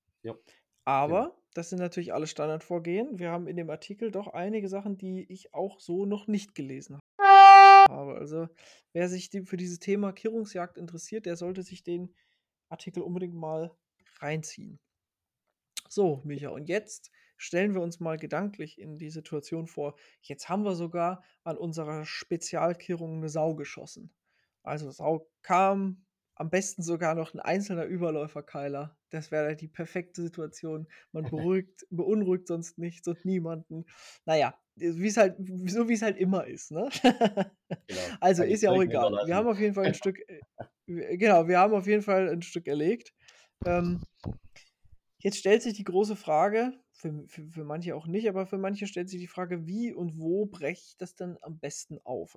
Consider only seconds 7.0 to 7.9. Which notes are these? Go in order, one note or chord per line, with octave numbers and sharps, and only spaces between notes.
G4